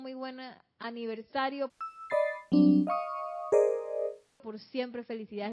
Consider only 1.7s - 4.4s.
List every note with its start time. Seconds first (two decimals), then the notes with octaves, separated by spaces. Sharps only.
1.81 E6
2.10 D5 D#5 B5 A6 C7
2.52 F#3 G3 C4 D4
2.87 D#5 F5 C#6 D#6
3.52 G#4 A#4 C5 D5 D#5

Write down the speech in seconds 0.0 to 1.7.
Muy buen aniversario.